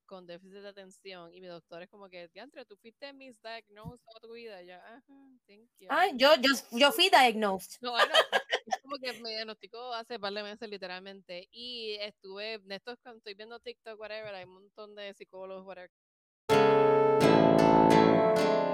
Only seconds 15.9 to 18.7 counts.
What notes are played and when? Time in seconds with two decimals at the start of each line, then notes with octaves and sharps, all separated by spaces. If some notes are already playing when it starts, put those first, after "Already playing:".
16.50 C#3 G#3 B3 A4
17.21 A1 D3 F3 E4
17.58 D4 A4
17.90 F3 F#3 A3 E4
18.36 G#3 C4 D4